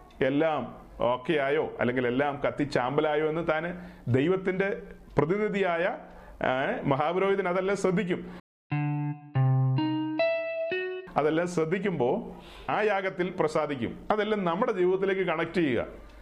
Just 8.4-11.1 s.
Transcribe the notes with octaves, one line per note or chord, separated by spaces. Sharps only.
D3
C3
D#4
E5
F#4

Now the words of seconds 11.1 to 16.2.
അതെല്ലാം ശ്രദ്ധിക്കുമ്പോൾ ആ യാഗത്തിൽ പ്രസാദിക്കും. അതെല്ലാം നമ്മുടെ ജീവിതത്തിലേക്ക് കണക്ട് ചെയ്യുക.